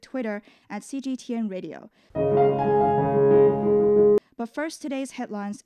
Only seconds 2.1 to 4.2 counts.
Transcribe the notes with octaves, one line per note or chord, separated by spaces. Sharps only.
C#3 D#5
G#3
F5
G#3
G#5
G#3
C#3 F5
C#3
G#3
G#3
G#3
G#3
G#3
G#3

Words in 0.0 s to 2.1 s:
Twitter, at cgtn radio.